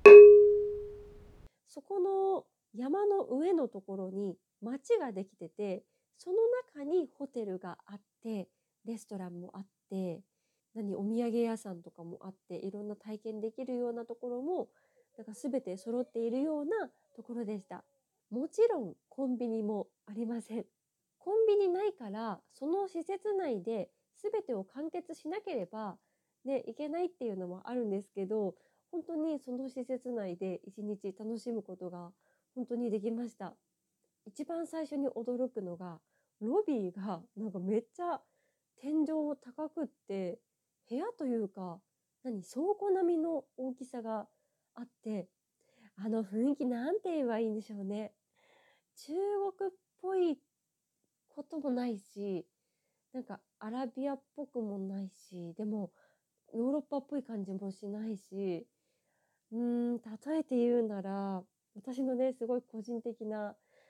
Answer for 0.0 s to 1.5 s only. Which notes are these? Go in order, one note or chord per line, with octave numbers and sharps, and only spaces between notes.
G#4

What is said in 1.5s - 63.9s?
そこの山の上のところに町ができててその中にホテルがあってレストランもあって何お土産屋さんとかもあっていろんな体験できるようなところもなんか全て揃っているようなところでした。もちろんコンビニもありません。コンビニないからその施設内で全てを完結しなければね、行けないっていうのもあるんですけど、本当にその施設内で一日楽しむことが本当にできました。一番最初に驚くのが、ロビーがなんかめっちゃ天井高くって、部屋というか、何、倉庫並みの大きさがあって、あの雰囲気なんて言えばいいんでしょうね。中国っぽいこともないし、なんかアラビアっぽくもないし、でもヨーロッパっぽい感じもしないし、うーん、例えて言うなら、私のね、すごい個人的な